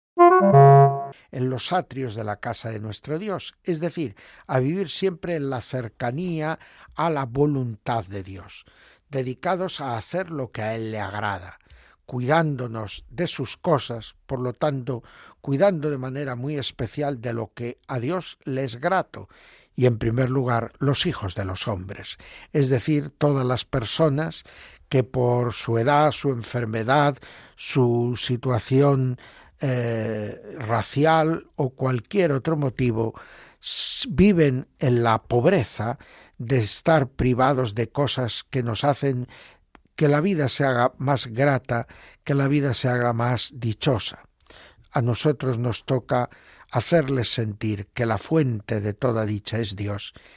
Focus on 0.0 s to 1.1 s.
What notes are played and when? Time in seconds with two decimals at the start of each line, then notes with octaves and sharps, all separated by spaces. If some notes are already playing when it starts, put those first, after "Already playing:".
0.19 F4
0.30 F#4
0.41 G3
0.52 C#3